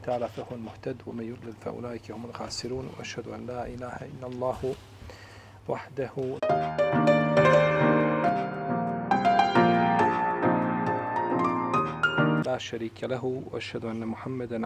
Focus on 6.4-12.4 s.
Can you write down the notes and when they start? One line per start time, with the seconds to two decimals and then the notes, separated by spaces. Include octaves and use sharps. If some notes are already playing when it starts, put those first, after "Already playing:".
6.43 D#5
6.49 D#2 F5
6.78 D5
6.92 D#3 A#3 D4
7.07 D5
7.37 D#2 D5
7.45 C5
7.53 D5
7.80 D#3 A#3 D4
8.24 C2 F5
8.68 A#2 F3 A#3
9.11 C2 G5
9.25 F5
9.39 G5
9.55 A#2 F3 A#3 A#5
9.99 A#1 A5
10.42 A#2 F3 C4 D#4
10.86 A#1 A5
11.16 A#5
11.30 A#2 F3 C4 D#4
11.39 C6
11.44 D6
11.74 D#2 D#6
12.03 F6
12.17 D#3 A#3 D4